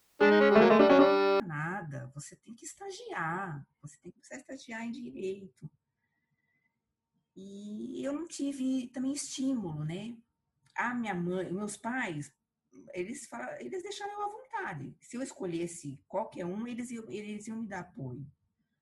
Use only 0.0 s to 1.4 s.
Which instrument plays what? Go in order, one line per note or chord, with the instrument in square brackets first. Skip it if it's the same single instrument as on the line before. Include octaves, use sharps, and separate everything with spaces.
[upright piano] G#3 [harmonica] D4
[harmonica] D#4
C#4
[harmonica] G3 [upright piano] A3
[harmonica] F#3 [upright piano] A#3
[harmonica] G#3 [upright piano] A3
[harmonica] G3 [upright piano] D4
[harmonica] F#3 [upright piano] C#4
[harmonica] G3 [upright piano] D4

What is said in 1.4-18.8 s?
nada, você tem que estagiar, você tem que a estagiar em direito. E eu não tive também estímulo, né? A minha mãe, meus pais, eles, eles deixaram eu à vontade. Se eu escolhesse qualquer um, eles iam, eles iam me dar apoio.